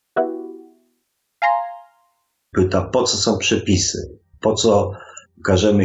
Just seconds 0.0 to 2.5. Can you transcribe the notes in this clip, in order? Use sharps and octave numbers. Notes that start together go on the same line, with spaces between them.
B3 E4 F#4 G4
F5 G#5 A#5 C6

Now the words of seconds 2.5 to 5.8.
pyta, po co są przepisy? Po co każemy